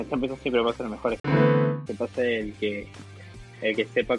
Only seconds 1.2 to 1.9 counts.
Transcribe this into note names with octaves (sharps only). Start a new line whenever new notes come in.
D3 E3 A3 B3 C4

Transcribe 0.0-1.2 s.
esta empresa siempre pasan los mejores,